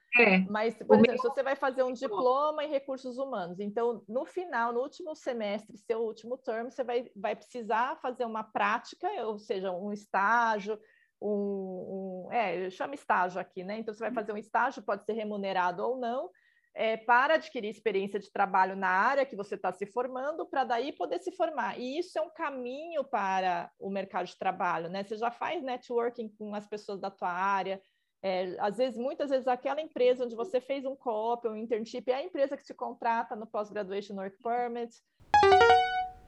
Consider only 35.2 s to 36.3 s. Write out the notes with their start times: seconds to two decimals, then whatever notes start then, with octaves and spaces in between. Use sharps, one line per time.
35.34 G#5
35.43 G4
35.52 F#5
35.61 A#4
35.70 F#5